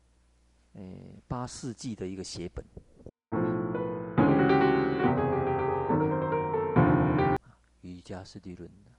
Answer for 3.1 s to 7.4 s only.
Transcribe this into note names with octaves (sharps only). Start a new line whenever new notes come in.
B1 A2 F3
B4
D2 C#3 E3 G#3 C#4 G#4
G4
F#4
G4
F#4
F#4
F#1 E2 C3 G4
G#4
G4
G4
G4
G#4
G#1 F#2 D#3 F#3 A4
A#4
C5
C5
A#4
A4
F1 D#2 D3 F3
G4